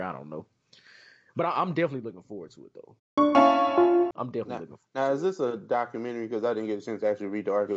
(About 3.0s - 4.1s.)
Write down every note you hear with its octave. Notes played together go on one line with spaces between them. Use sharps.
D4 C#6
C#4 E4 F5 A5 C#6
F4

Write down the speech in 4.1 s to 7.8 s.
I'm definitely Now, looking. For- now, is this a documentary? Because I didn't get a chance to actually read the article.